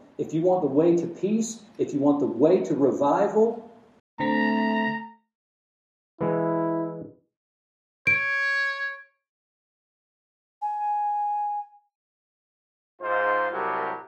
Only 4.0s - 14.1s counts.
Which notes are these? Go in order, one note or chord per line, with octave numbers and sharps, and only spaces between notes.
D3 A3 C4 A#5 B6
E3 G#3 E4
C#5 D7
G#5
G#2 F4 C5
C2 A2 C3 F#3 G4 A#4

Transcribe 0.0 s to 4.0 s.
If you want the way to peace, if you want the way to revival,